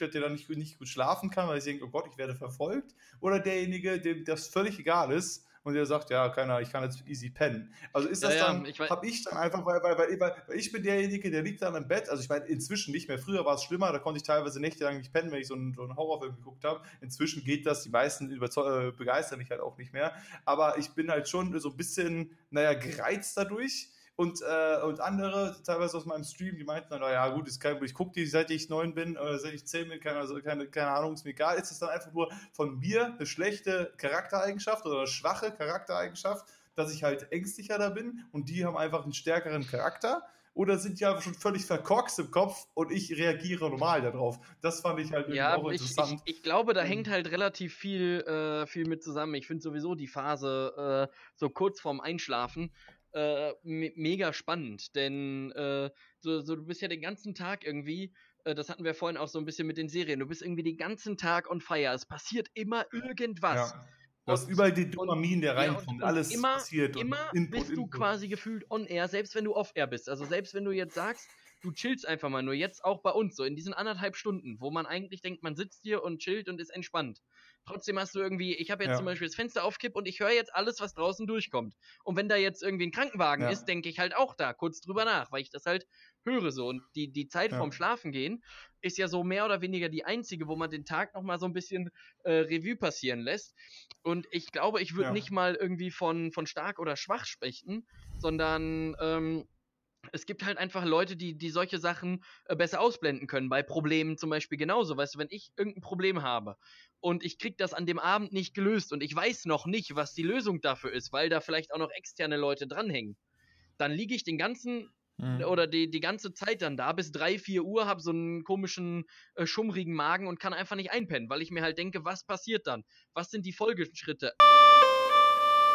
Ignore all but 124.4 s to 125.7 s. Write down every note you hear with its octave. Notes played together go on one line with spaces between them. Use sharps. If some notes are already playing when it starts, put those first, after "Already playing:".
Already playing: D5
C5
D5
D5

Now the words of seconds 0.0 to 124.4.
hat, der dann nicht, nicht gut schlafen kann, weil er denkt, oh Gott, ich werde verfolgt, oder derjenige, dem das völlig egal ist und der sagt, ja, keiner, ich kann jetzt easy pennen. Also ist das ja, dann, ja, ich habe ich dann einfach, weil, weil, weil, weil, ich bin derjenige, der liegt dann im Bett, also ich meine, inzwischen nicht mehr, früher war es schlimmer, da konnte ich teilweise nächtelang nicht pennen, wenn ich so einen, so einen Horrorfilm geguckt habe. Inzwischen geht das, die meisten äh, begeistern mich halt auch nicht mehr, aber ich bin halt schon so ein bisschen, naja, gereizt dadurch und, äh, und andere, teilweise aus meinem Stream, die meinten dann, naja, gut, ist kein, ich gucke die, seit ich neun bin oder seit ich zehn bin, keine, also keine, keine Ahnung, ist mir egal. Ist das dann einfach nur von mir eine schlechte Charaktereigenschaft oder eine schwache Charaktereigenschaft, dass ich halt ängstlicher da bin und die haben einfach einen stärkeren Charakter? Oder sind die einfach schon völlig verkorkst im Kopf und ich reagiere normal darauf? Das fand ich halt ja, auch interessant. Ich, ich, ich glaube, da hängt halt relativ viel, äh, viel mit zusammen. Ich finde sowieso die Phase äh, so kurz vorm Einschlafen äh, me mega spannend, denn äh, so, so, du bist ja den ganzen Tag irgendwie, äh, das hatten wir vorhin auch so ein bisschen mit den Serien, du bist irgendwie den ganzen Tag on fire, es passiert immer irgendwas. Ja. Du hast überall die Dopamin, der reinkommt, ja, und, und alles immer, passiert. Immer Input, bist du Input. quasi gefühlt on air, selbst wenn du off air bist. Also selbst wenn du jetzt sagst, du chillst einfach mal nur. Jetzt auch bei uns, so in diesen anderthalb Stunden, wo man eigentlich denkt, man sitzt hier und chillt und ist entspannt. Trotzdem hast du irgendwie, ich habe jetzt ja. zum Beispiel das Fenster aufkipp und ich höre jetzt alles, was draußen durchkommt. Und wenn da jetzt irgendwie ein Krankenwagen ja. ist, denke ich halt auch da kurz drüber nach, weil ich das halt höre so. Und die, die Zeit ja. vorm Schlafengehen ist ja so mehr oder weniger die einzige, wo man den Tag nochmal so ein bisschen äh, Revue passieren lässt. Und ich glaube, ich würde ja. nicht mal irgendwie von, von stark oder schwach sprechen, sondern ähm, es gibt halt einfach Leute, die, die solche Sachen äh, besser ausblenden können. Bei Problemen zum Beispiel genauso. Weißt du, wenn ich irgendein Problem habe und ich krieg das an dem Abend nicht gelöst und ich weiß noch nicht, was die Lösung dafür ist, weil da vielleicht auch noch externe Leute dranhängen, dann liege ich den ganzen mhm. oder die, die ganze Zeit dann da bis drei, vier Uhr, habe so einen komischen, äh, schummrigen Magen und kann einfach nicht einpennen, weil ich mir halt denke, was passiert dann? Was sind die Folgeschritte?